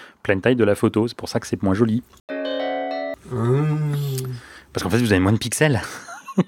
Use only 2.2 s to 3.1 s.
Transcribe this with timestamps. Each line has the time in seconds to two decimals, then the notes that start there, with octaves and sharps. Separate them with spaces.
2.29 C#4 F#4 A4 C#5 D#5
2.45 C5 D5
2.60 E5 F#5
2.91 D5 E5